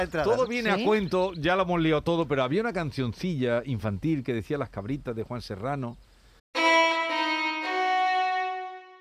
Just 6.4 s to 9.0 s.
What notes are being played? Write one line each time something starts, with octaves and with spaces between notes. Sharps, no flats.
E4
D#4
F#4